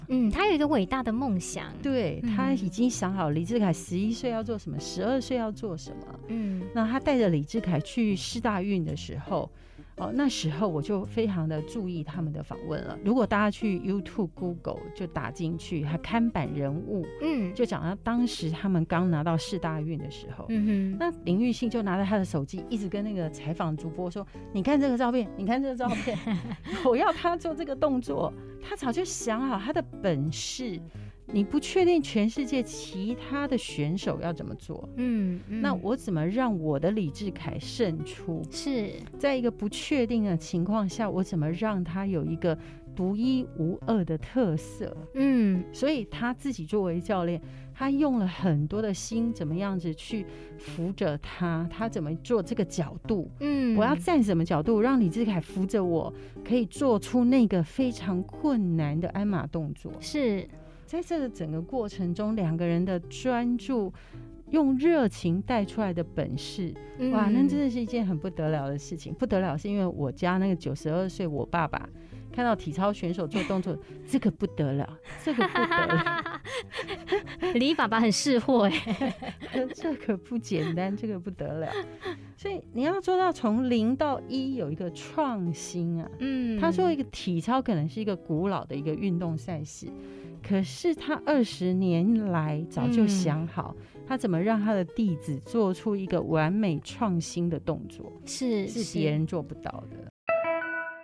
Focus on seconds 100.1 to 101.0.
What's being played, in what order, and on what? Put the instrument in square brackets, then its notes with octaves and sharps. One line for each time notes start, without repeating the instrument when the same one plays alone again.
[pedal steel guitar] E5
E4
F#6